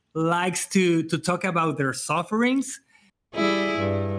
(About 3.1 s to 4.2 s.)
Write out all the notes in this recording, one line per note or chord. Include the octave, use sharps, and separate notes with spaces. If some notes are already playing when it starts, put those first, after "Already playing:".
G3 E4 G#4
G2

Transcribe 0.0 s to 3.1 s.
likes to to talk about their sufferings